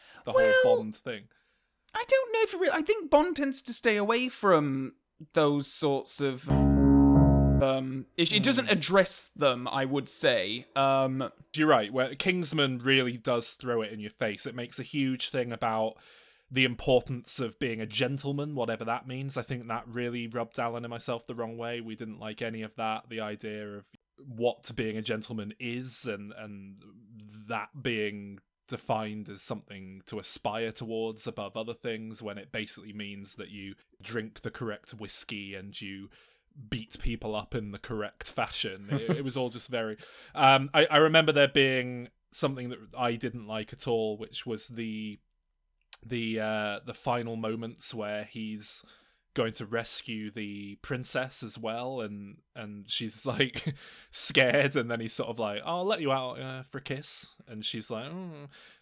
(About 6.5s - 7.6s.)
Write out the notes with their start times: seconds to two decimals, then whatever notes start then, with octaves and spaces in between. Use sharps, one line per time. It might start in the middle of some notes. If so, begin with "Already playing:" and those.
Already playing: C#2
6.77 C#3
7.15 C#2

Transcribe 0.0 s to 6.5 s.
the Well- whole Bond thing? I don't know if it really. I think Bond tends to stay away from those sorts of.